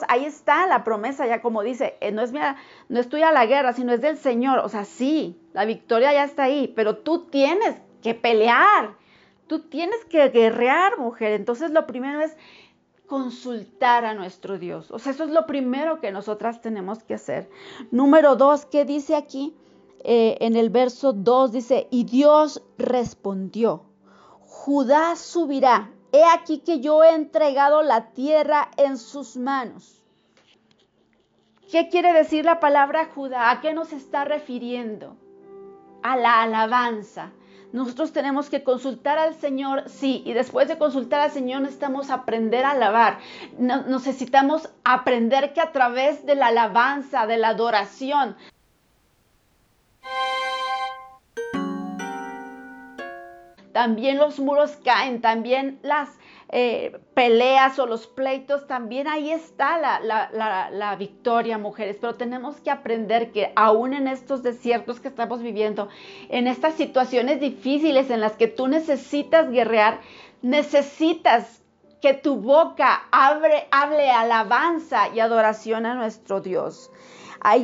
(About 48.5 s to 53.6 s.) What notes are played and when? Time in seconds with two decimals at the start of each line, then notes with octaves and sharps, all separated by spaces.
50.08 C5 G5 C6
51.37 A#4 G6
51.54 F#3 G#3 C#4 F#5
51.99 C4 G4 A#4 F#6
52.98 F4 C#5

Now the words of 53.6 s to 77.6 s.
también los muros caen, también las eh, peleas o los pleitos, también ahí está la, victoria, mujeres. Pero tenemos que aprender que aún en estos desiertos que estamos viviendo, en estas situaciones difíciles en las que tú necesitas guerrear, necesitas que tu boca abre, hable alabanza y adoración a nuestro Dios. Ahí